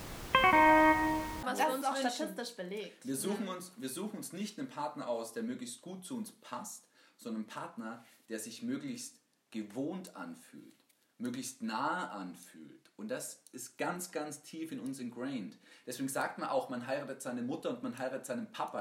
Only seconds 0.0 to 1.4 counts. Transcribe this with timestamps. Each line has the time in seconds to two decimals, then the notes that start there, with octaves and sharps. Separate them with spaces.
0.35 C5
0.44 F#4
0.53 D#4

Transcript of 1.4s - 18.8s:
Oder was uns auch statistisch belegt. Wir suchen, uns, wir suchen uns nicht einen Partner aus, der möglichst gut zu uns passt, sondern einen Partner, der sich möglichst gewohnt anfühlt, möglichst nah anfühlt. Und das ist ganz, ganz tief in uns ingrained. Deswegen sagt man auch, man heiratet seine Mutter und man heiratet seinen Papa.